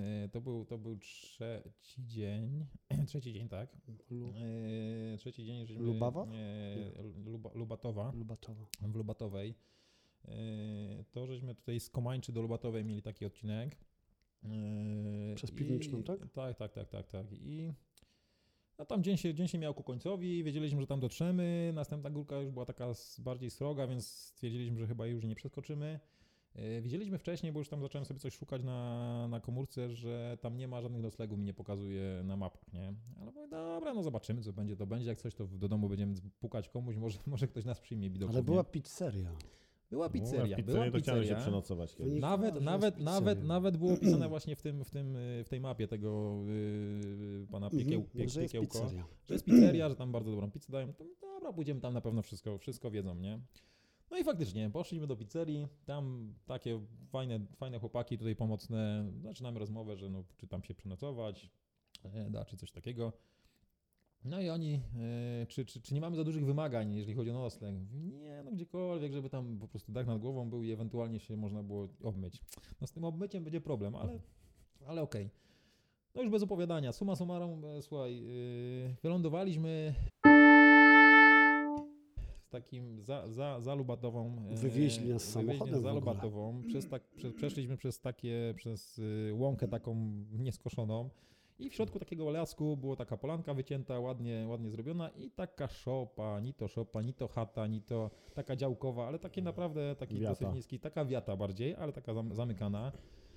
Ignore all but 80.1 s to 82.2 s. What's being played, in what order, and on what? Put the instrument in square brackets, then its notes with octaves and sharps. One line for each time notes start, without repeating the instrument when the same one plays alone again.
[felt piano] D4 [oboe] A4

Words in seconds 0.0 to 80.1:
E, to był, to był trzeci dzień, trzeci dzień, tak? E, trzeci dzień, żeśmy... Lubawa? Luba, Lubatowa. Lubatowa. W Lubatowej. To, żeśmy tutaj z Komańczy do Lubatowej mieli taki odcinek. Yy, Przez piwniczną, I, tak? Tak, tak, tak, tak, tak. I no tam dzień się, dzień się miał ku końcowi, wiedzieliśmy, że tam dotrzemy. Następna górka już była taka bardziej sroga, więc stwierdziliśmy, że chyba już nie przeskoczymy. Yy, widzieliśmy wcześniej, bo już tam zacząłem sobie coś szukać na, na komórce, że tam nie ma żadnych noclegów, mi nie pokazuje na mapach, nie? Ale mówię, dobra, no zobaczymy, co będzie, to będzie. Jak coś, to do domu będziemy pukać komuś, może, może ktoś nas przyjmie widocznie. Ale była pizzeria. Była pizzeria. No, była pizzeria. się przenocować kiedyś. Nawet, nawet, nawet, nawet było pisane właśnie w, tym, w, tym, w tej mapie tego yy, pana mhm, piekieł, pie, że piekiełko, jest że jest pizzeria, że tam bardzo dobrą pizzę dają. To, dobra, pójdziemy tam na pewno wszystko, wszystko wiedzą, nie? No i faktycznie, poszliśmy do pizzerii, tam takie fajne, fajne chłopaki tutaj pomocne, zaczynamy rozmowę, że no, czy tam się przenocować, e, da, czy coś takiego. No i oni, yy, czy, czy, czy nie mamy za dużych wymagań, jeżeli chodzi o nocleg? Nie, no gdziekolwiek, żeby tam po prostu dach nad głową był i ewentualnie się można było obmyć. No z tym obmyciem będzie problem, ale, ale okej. Okay. No już bez opowiadania. Suma summarum, e, słuchaj, yy, wylądowaliśmy